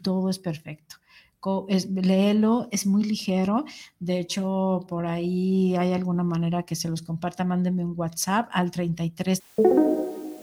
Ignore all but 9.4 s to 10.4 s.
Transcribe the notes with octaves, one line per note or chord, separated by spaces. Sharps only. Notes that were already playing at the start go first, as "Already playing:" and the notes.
A3
F#4
C4
D#4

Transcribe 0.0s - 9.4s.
todo es perfecto léelo, es muy ligero. De hecho, por ahí hay alguna manera que se los comparta. Mándenme un WhatsApp al 33